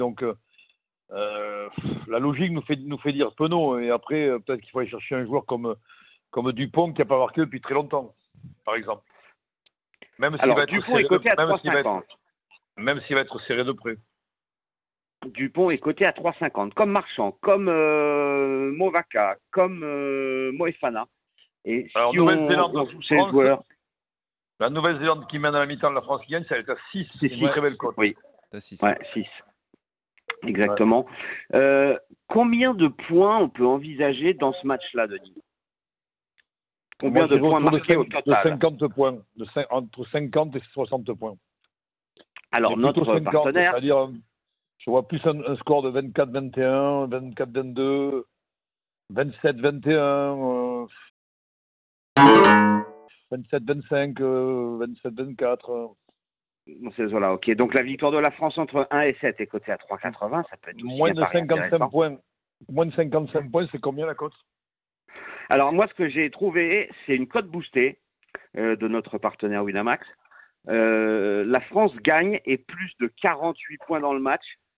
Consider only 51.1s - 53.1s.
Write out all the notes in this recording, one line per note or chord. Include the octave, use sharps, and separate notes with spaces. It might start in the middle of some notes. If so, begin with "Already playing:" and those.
C#3
A2
G3
G#2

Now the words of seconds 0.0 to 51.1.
Donc, euh, la logique nous fait, nous fait dire Penaud. Et après, euh, peut-être qu'il faut aller chercher un joueur comme, comme Dupont qui n'a pas marqué depuis très longtemps par exemple. Même s'il va être Dupont est coté à 3,50. Même s'il va être serré de près. Dupont est coté à 3,50, comme Marchand, comme euh, comme euh, Moefana. Et Alors, si on, on joue ces joueurs. La Nouvelle-Zélande qui mène à la mi-temps, la France qui gagne, ça va être à 6. C'est 6 très belle cote. Oui. T'as six. Ouais, 6. Exactement. Euh, combien de points on peut envisager dans ce match-là, Denis? Combien Moi, de points autour de marqués au cin- de total 50 points. De cin- entre 50 et 60 points. Alors, notre 50, partenaire, C'est-à-dire, euh, je vois plus un, un score de 24-21, 24-22, 27-21, euh,